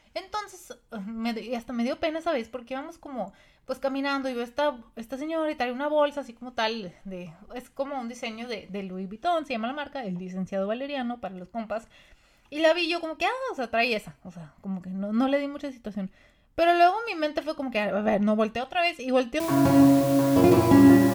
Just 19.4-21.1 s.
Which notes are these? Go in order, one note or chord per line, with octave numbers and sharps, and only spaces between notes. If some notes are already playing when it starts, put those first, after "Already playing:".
Already playing: E4
C#3
C#3 C#4
C#3
C#3
C#3
A#2 E4
F4
A#2 E4
G3 C#4
F4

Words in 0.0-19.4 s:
Entonces, me, hasta me dio pena esa vez porque íbamos como, pues caminando y veo esta, esta señora y trae una bolsa así como tal, de, es como un diseño de, de Louis Vuitton, se llama la marca, el licenciado Valeriano para los compas. Y la vi yo como que, ah, o sea, trae esa, o sea, como que no, no le di mucha situación. Pero luego mi mente fue como que, a ver, no volteé otra vez y volteé